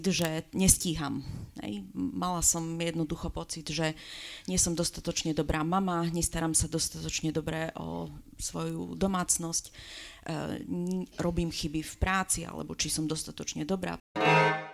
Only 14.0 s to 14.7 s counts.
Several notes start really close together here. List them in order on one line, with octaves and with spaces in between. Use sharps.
G#2 A3 D#3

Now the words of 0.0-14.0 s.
že nestíham. Hej. Mala som jednoducho pocit, že nie som dostatočne dobrá mama, nestaram sa dostatočne dobre o svoju domácnosť, e, robím chyby v práci, alebo či som dostatočne dobrá